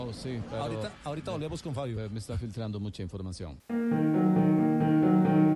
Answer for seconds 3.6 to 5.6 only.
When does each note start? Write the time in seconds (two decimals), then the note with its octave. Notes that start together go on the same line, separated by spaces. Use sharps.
3.69 A#3
3.91 D#3
4.14 F#3
4.36 D#3
4.58 A#3
4.80 D#3
5.03 F#3
5.25 D#3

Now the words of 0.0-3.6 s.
Oh, sí, pero- Ahorita, ahorita volvemos con Fabio. Eh, Me está filtrando mucha información.